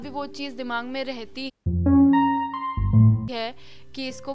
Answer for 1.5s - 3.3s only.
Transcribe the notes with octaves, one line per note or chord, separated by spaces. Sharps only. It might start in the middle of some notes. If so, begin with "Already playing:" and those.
F2
C#4
A#5
C6
G1
A2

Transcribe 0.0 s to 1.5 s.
भी वो चीज़ दिमाग में रहती